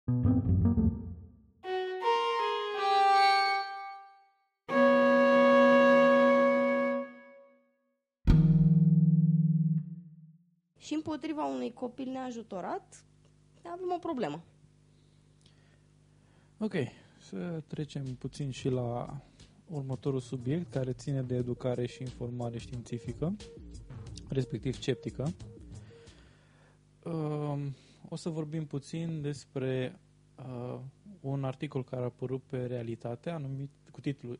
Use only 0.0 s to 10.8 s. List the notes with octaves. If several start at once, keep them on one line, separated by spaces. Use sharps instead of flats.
B2
F1 G#2 B3 C4
A1 F#2
F#2 A#3
D#1 C2 F2 A3
F#4
A#4 C6
G#4
G4 G5
C#7
B3 C#5
D#3 F3